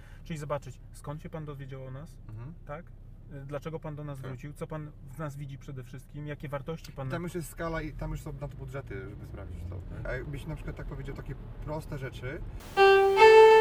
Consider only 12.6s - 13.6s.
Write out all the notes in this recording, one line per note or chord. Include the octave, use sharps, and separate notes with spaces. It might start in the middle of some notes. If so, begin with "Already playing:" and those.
G4
A4